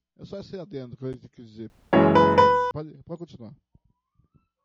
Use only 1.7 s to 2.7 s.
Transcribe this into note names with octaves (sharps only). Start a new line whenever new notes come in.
F#1 F#2 E3 G#3 C#5
B4
B4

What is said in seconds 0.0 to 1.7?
É só esse adendo que eu quis dizer.